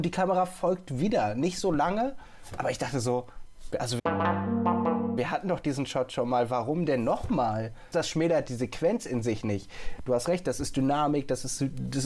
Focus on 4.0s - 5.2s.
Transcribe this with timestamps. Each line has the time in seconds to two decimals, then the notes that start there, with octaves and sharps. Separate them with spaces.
4.05 G2 E3
4.20 E3
4.25 F3
4.46 A#3
4.66 F3
4.85 G2 E3